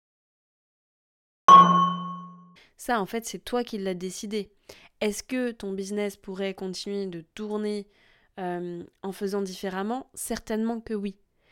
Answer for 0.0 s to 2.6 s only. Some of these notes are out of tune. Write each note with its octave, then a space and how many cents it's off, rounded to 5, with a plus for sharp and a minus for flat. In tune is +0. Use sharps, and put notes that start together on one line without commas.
C#6 -20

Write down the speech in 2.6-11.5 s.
Ça, en fait, c'est toi qui l'as décidé. Est-ce que ton business pourrait continuer de tourner euh, en faisant différemment Certainement que oui.